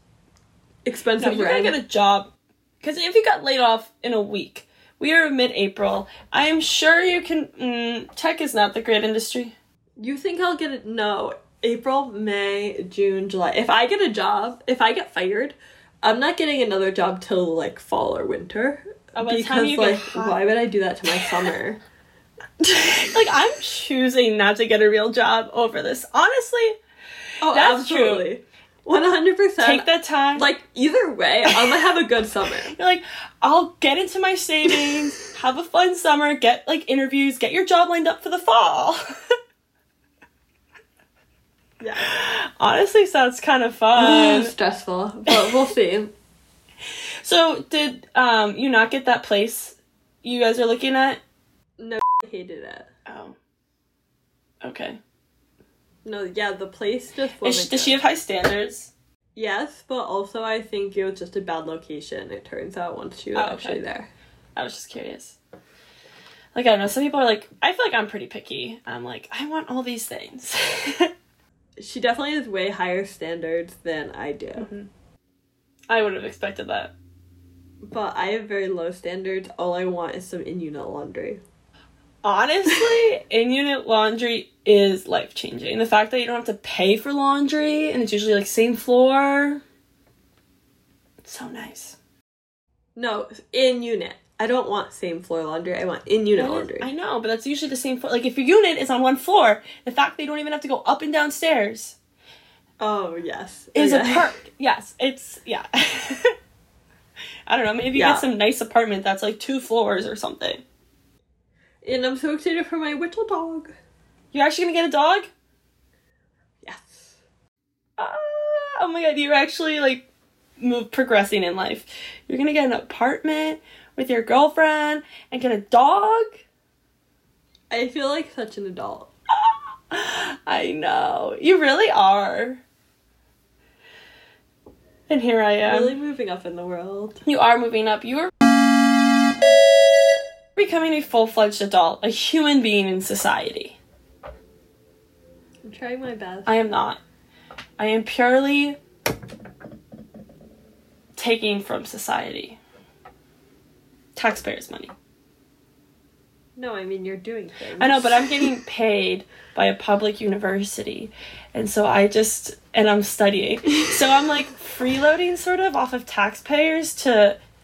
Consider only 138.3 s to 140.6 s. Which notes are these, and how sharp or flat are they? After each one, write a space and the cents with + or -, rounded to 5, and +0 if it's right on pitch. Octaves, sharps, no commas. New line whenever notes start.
A#3 +0 C#4 +0
C#5 +0 E5 +0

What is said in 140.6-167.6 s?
becoming a full fledged adult, a human being in society. I'm trying my best. I am not. I am purely taking from society. Taxpayers' money. no, I mean you're doing things. I know, but I'm getting paid by a public university. And so I just, and I'm studying. So I'm like freeloading sort of off of taxpayers to